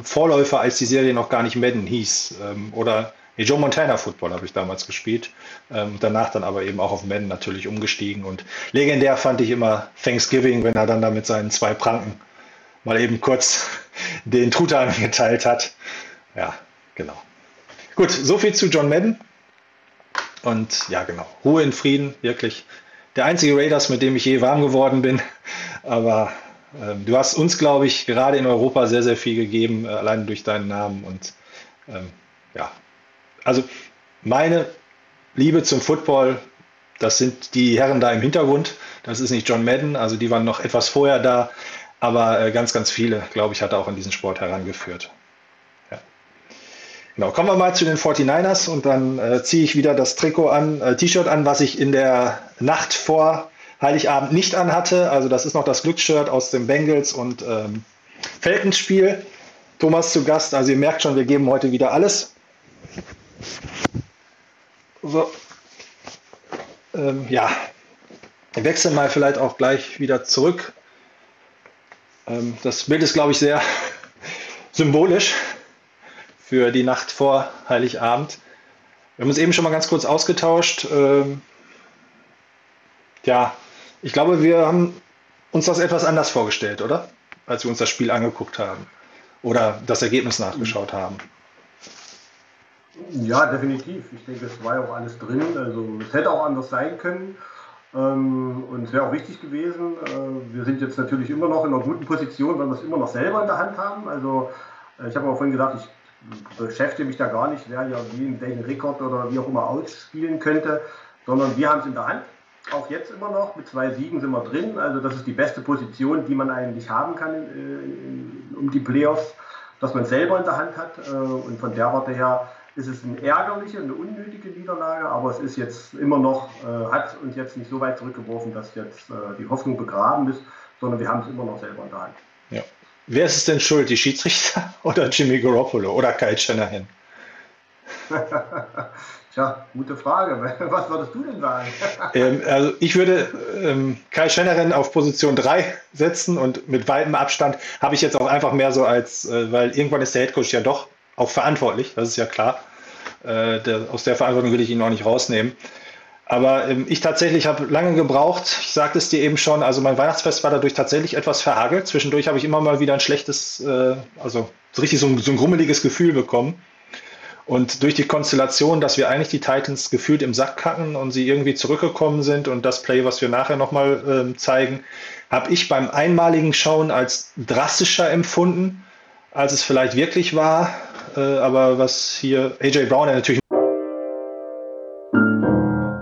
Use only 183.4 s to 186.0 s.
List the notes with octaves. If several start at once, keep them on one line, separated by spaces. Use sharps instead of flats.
D#4 G4 A#4 C5 D5 E5
A2 D4 F6
E1 F2 D#3 B4 C5 G6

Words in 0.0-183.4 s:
Vorläufer, als die Serie noch gar nicht Madden hieß. Ähm, oder nee, Joe Montana Football habe ich damals gespielt. Ähm, danach dann aber eben auch auf Madden natürlich umgestiegen. Und legendär fand ich immer Thanksgiving, wenn er dann da mit seinen zwei Pranken mal eben kurz den Truthahn geteilt hat. Ja, genau. Gut, soviel zu John Madden. Und ja, genau. Ruhe in Frieden, wirklich. Der einzige Raiders, mit dem ich je warm geworden bin. Aber ähm, du hast uns, glaube ich, gerade in Europa sehr, sehr viel gegeben, äh, allein durch deinen Namen. Und ähm, ja, also meine Liebe zum Football, das sind die Herren da im Hintergrund. Das ist nicht John Madden, also die waren noch etwas vorher da, aber äh, ganz, ganz viele, glaube ich, hat er auch in diesen Sport herangeführt. Genau, kommen wir mal zu den 49ers und dann äh, ziehe ich wieder das Trikot an, äh, T-Shirt an, was ich in der Nacht vor Heiligabend nicht anhatte. Also das ist noch das Glücksshirt aus dem Bengals und ähm, Falcons-Spiel. Thomas zu Gast. Also ihr merkt schon, wir geben heute wieder alles. So. Ähm, ja, wir wechseln mal vielleicht auch gleich wieder zurück. Ähm, das Bild ist, glaube ich, sehr symbolisch für die Nacht vor Heiligabend. Wir haben uns eben schon mal ganz kurz ausgetauscht. Ähm, ja, ich glaube, wir haben uns das etwas anders vorgestellt, oder? Als wir uns das Spiel angeguckt haben oder das Ergebnis nachgeschaut haben. Ja, definitiv. Ich denke, es war ja auch alles drin. Also es hätte auch anders sein können. Ähm, und es wäre auch wichtig gewesen. Äh, wir sind jetzt natürlich immer noch in einer guten Position, weil wir es immer noch selber in der Hand haben. Also äh, ich habe auch vorhin gesagt, ich beschäftige mich da gar nicht, wer ja wie welchen Rekord oder wie auch immer ausspielen könnte, sondern wir haben es in der Hand auch jetzt immer noch. Mit zwei Siegen sind wir drin. Also das ist die beste Position, die man eigentlich haben kann in, um die Playoffs, dass man selber in der Hand hat. Äh, und von der Warte her ist es eine ärgerliche, eine unnötige Niederlage, aber es ist jetzt immer noch, äh, hat uns jetzt nicht so weit zurückgeworfen, dass jetzt äh, die Hoffnung begraben ist, sondern wir haben es immer noch selber in der Hand. Ja. Wer ist es denn schuld, die Schiedsrichter oder Jimmy Garoppolo oder Kyle Shanahan? Tja, gute Frage. Was würdest du denn sagen? ähm, also ich würde ähm, Kai Schennerin auf Position 3 setzen und mit weitem Abstand habe ich jetzt auch einfach mehr so als, äh, weil irgendwann ist der Headcoach ja doch auch verantwortlich, das ist ja klar. Äh, der, aus der Verantwortung will ich ihn auch nicht rausnehmen. Aber ähm, ich tatsächlich habe lange gebraucht, ich sagte es dir eben schon, also mein Weihnachtsfest war dadurch tatsächlich etwas verhagelt. Zwischendurch habe ich immer mal wieder ein schlechtes, äh, also so richtig so ein, so ein grummeliges Gefühl bekommen. Und durch die Konstellation, dass wir eigentlich die Titans gefühlt im Sack kacken und sie irgendwie zurückgekommen sind und das Play, was wir nachher nochmal äh, zeigen, habe ich beim einmaligen Schauen als drastischer empfunden, als es vielleicht wirklich war. Äh, aber was hier AJ Brown, der natürlich